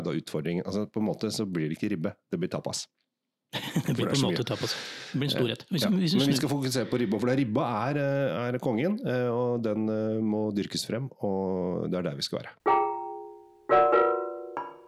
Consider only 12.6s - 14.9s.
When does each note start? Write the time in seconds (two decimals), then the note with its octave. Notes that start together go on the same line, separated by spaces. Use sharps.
12.66 F4 G#4 G5 A#5
13.69 F4 F#4 A#4 D5 F#5
13.92 F4 F#4 A#4 B4
14.57 B5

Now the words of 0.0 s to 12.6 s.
jo da utfordringen altså På en måte så blir det ikke ribbe, det blir tapas. Det blir på en måte tapas. Det blir en stor rett. Ja, men vi skal fokusere på ribba, for ribba er, er, kongen. Og den må dyrkes frem, og det er der vi skal være.